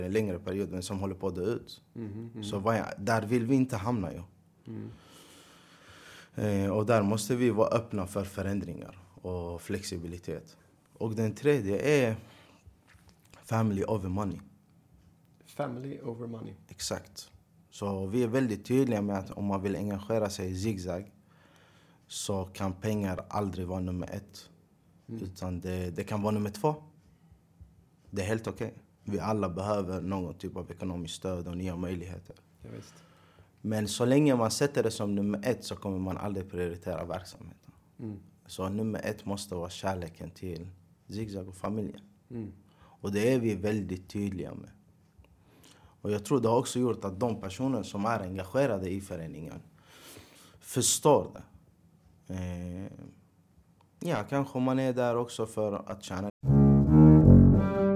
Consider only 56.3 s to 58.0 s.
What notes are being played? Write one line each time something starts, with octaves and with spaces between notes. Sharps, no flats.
C#2
D#2
F#1
G3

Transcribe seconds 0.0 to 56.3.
en längre period men som håller på att dö ut. Mm. Så vad där vill vi inte hamna ju. Eh, och där måste vi vara öppna för förändringar och flexibilitet. Och den tredje är family over money. Family over money. Exakt. Så vi är väldigt tydliga med att om man vill engagera sig i zigzag så kan pengar aldrig vara nummer ett. Mm. Utan det, det kan vara nummer två. Det är helt okej. Vi alla behöver någon typ av ekonomiskt stöd och nya möjligheter. Ja, visst. Men så länge man sätter det som nummer ett så kommer man aldrig prioritera verksamheten. Mm. Så nummer ett måste vara kärleken till zigzag och familjen. Mm. Och det är vi väldigt tydliga med. Och jag tror det har också gjort att de personer som är engagerade i föreningen förstår det. Eh, ja, kanske man är där också för att tjäna